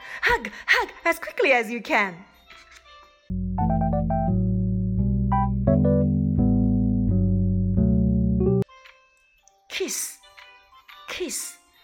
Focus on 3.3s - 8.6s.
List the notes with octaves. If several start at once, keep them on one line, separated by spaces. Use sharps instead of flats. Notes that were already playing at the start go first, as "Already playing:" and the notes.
Already playing: A1 G2 F#3
G1 F#2 E3 A3 F#5 A5
E5 G5
E5 G5
D5 F#5
E5 G5
A1 A2 F#3
B1 B2 G3
G5 B5
E2 D3 G3 B3 C#5 E5
B4 D5
A1 A2 G3 B3
G1 G2 F#3
C#2 B2 F#3 A3
F#4
B2 F#3 G4